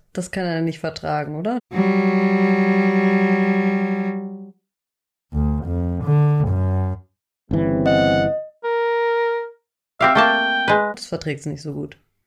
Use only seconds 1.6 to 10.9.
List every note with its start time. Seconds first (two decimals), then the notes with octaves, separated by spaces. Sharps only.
1.73 F#3 G3
5.33 D2
5.64 F2
6.03 D3
6.48 F#2
7.51 G1 C#3 E3 G3 C4
7.86 D#5 F#5
8.64 A#4
10.01 C4 G4 E5 F5
10.15 A3 A#3 G5 A5
10.68 G#3 B4